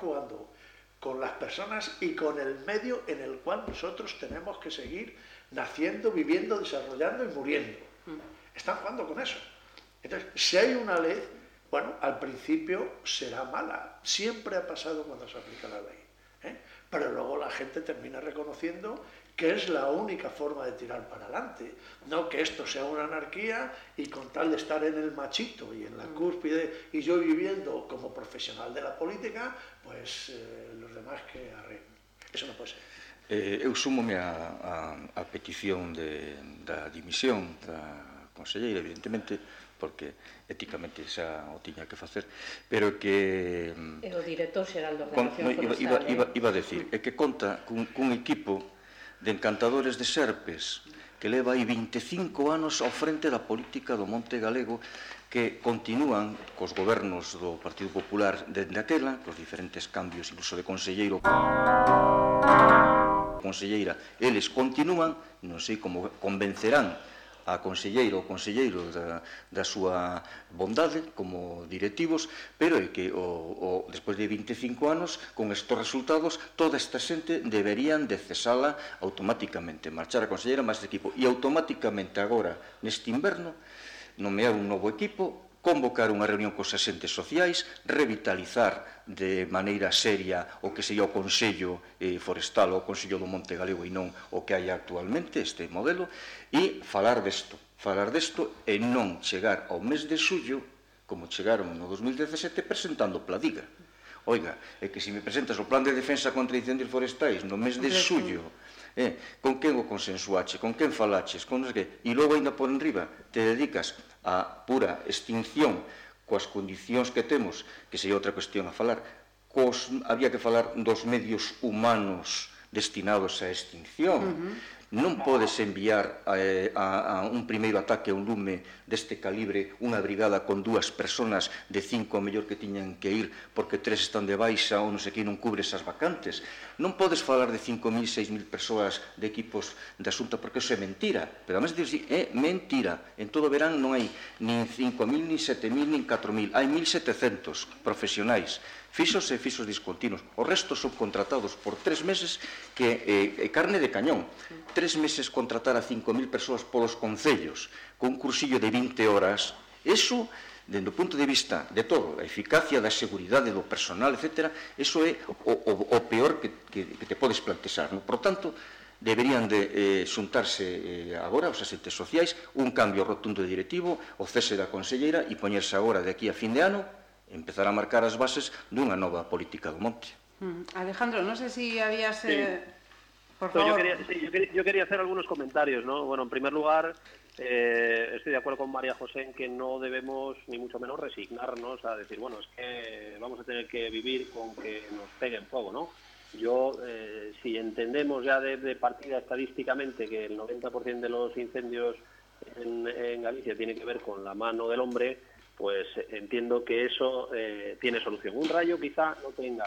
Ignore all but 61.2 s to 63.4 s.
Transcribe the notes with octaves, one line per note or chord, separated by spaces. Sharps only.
C3 D#3 G3 A#3
B3
C3 D#3 G3
C#4
C3 D#3 G3 C4
A3
A#3